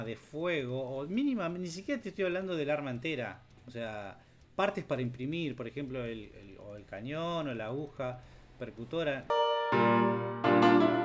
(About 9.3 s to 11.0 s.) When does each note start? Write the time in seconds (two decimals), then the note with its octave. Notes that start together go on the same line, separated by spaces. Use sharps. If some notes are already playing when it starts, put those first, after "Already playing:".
Already playing: A#4 D5
9.72 A#2 G3
10.44 A#2 G3 D4 F4
10.62 D4 F4
10.80 E4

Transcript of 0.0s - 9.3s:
de fuego, o mínima, ni siquiera te estoy hablando del arma entera, o sea, partes para imprimir, por ejemplo, el, el- o el cañón o la aguja percutora,